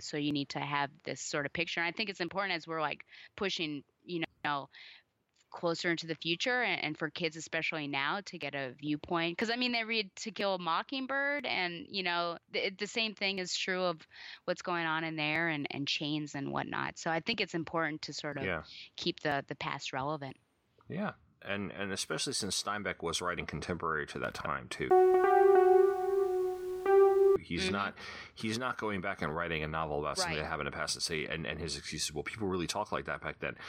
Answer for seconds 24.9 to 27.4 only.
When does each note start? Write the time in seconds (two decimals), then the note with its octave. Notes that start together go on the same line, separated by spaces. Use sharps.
24.91 F#4
25.14 F#4
25.24 G4
25.55 F#4
26.86 G4